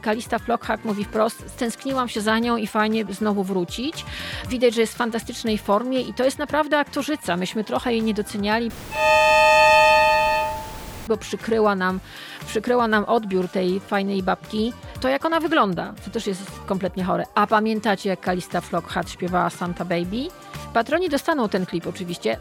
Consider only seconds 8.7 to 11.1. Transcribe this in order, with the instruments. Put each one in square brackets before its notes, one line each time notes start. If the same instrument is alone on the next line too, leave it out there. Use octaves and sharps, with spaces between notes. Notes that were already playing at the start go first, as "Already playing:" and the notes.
[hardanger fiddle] D#5 A5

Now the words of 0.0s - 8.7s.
Kalista Flockhart mówi wprost, stęskniłam się za nią i fajnie znowu wrócić. Widać, że jest w fantastycznej formie i to jest naprawdę aktorzyca. Myśmy trochę jej nie doceniali,